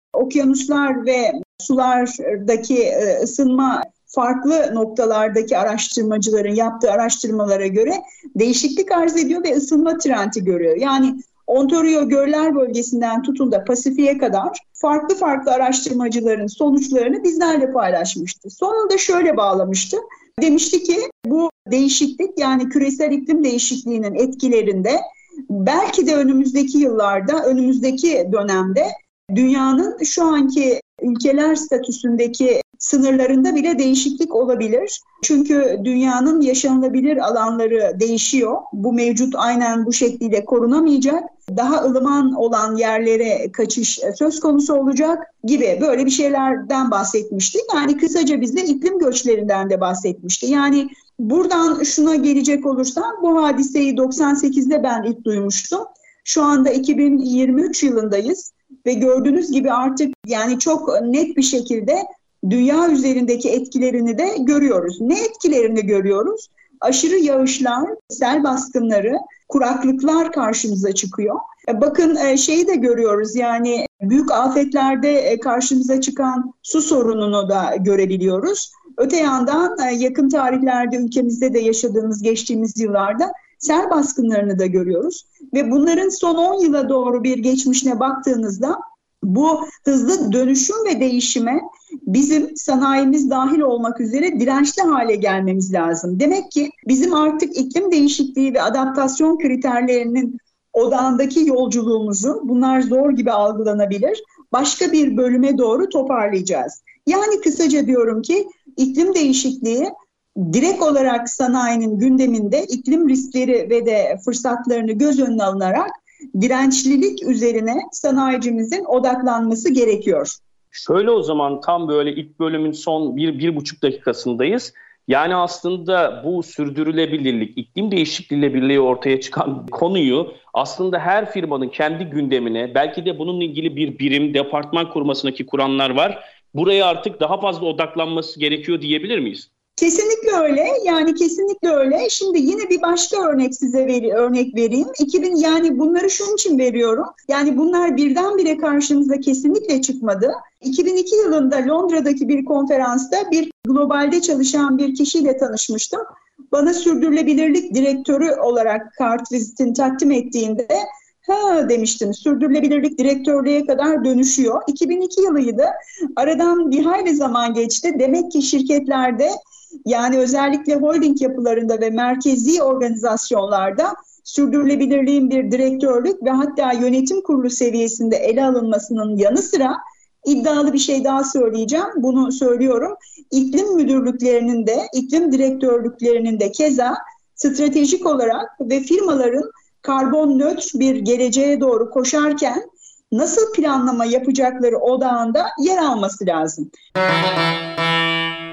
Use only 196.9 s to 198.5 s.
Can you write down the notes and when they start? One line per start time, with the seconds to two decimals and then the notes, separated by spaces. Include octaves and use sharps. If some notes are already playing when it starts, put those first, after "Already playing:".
196.95 F#3
197.08 E3
197.22 F#3
197.36 E3
197.78 E3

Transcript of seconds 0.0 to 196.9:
okyanuslar ve sulardaki e, ısınma farklı noktalardaki araştırmacıların yaptığı araştırmalara göre değişiklik arz ediyor ve ısınma trendi görüyor. Yani Ontario Göller Bölgesi'nden tutun da Pasifik'e kadar farklı farklı araştırmacıların sonuçlarını bizlerle paylaşmıştı. Sonunda şöyle bağlamıştı. Demişti ki bu değişiklik yani küresel iklim değişikliğinin etkilerinde belki de önümüzdeki yıllarda, önümüzdeki dönemde dünyanın şu anki ülkeler statüsündeki sınırlarında bile değişiklik olabilir. Çünkü dünyanın yaşanılabilir alanları değişiyor. Bu mevcut aynen bu şekliyle korunamayacak. Daha ılıman olan yerlere kaçış söz konusu olacak gibi böyle bir şeylerden bahsetmişti. Yani kısaca bize iklim göçlerinden de bahsetmişti. Yani buradan şuna gelecek olursam bu hadiseyi 98'de ben ilk duymuştum. Şu anda 2023 yılındayız ve gördüğünüz gibi artık yani çok net bir şekilde dünya üzerindeki etkilerini de görüyoruz. Ne etkilerini görüyoruz? Aşırı yağışlar, sel baskınları, kuraklıklar karşımıza çıkıyor. E, bakın e, şeyi de görüyoruz yani büyük afetlerde e, karşımıza çıkan su sorununu da görebiliyoruz. Öte yandan yakın tarihlerde ülkemizde de yaşadığımız geçtiğimiz yıllarda sel baskınlarını da görüyoruz. Ve bunların son 10 yıla doğru bir geçmişine baktığınızda bu hızlı dönüşüm ve değişime bizim sanayimiz dahil olmak üzere dirençli hale gelmemiz lazım. Demek ki bizim artık iklim değişikliği ve adaptasyon kriterlerinin odağındaki yolculuğumuzu bunlar zor gibi algılanabilir. Başka bir bölüme doğru toparlayacağız. Yani kısaca diyorum ki iklim değişikliği direkt olarak sanayinin gündeminde iklim riskleri ve de fırsatlarını göz önüne alınarak dirençlilik üzerine sanayicimizin odaklanması gerekiyor. Şöyle o zaman tam böyle ilk bölümün son bir, bir buçuk dakikasındayız. Yani aslında bu sürdürülebilirlik, iklim değişikliğiyle birliği ortaya çıkan konuyu aslında her firmanın kendi gündemine, belki de bununla ilgili bir birim, departman kurmasındaki kuranlar var. Buraya artık daha fazla odaklanması gerekiyor diyebilir miyiz? Kesinlikle öyle. Yani kesinlikle öyle. Şimdi yine bir başka örnek size veri, örnek vereyim. 2000 yani bunları şunun için veriyorum. Yani bunlar birdenbire karşımıza kesinlikle çıkmadı. 2002 yılında Londra'daki bir konferansta bir globalde çalışan bir kişiyle tanışmıştım. Bana sürdürülebilirlik direktörü olarak kart vizitini takdim ettiğinde ha demiştim sürdürülebilirlik direktörlüğe kadar dönüşüyor. 2002 yılıydı. Aradan bir hayli zaman geçti. Demek ki şirketlerde yani özellikle holding yapılarında ve merkezi organizasyonlarda sürdürülebilirliğin bir direktörlük ve hatta yönetim kurulu seviyesinde ele alınmasının yanı sıra iddialı bir şey daha söyleyeceğim. Bunu söylüyorum. İklim müdürlüklerinin de, iklim direktörlüklerinin de keza stratejik olarak ve firmaların karbon nötr bir geleceğe doğru koşarken nasıl planlama yapacakları odağında yer alması lazım.